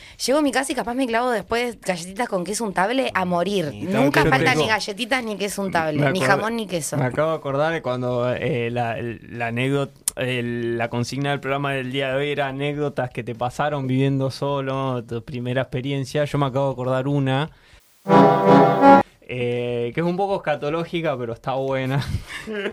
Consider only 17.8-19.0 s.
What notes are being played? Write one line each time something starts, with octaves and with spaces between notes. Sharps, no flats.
C#3 E3 G3
C#3 E3 G3
A#2 G3 C#4